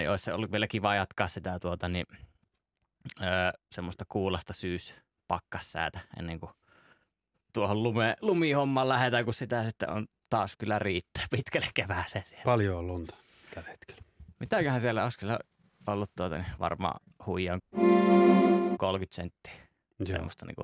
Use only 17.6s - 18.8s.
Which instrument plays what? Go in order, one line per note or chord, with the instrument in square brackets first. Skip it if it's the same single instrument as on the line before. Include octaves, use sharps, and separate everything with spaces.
[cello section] G3 A3 C4 F4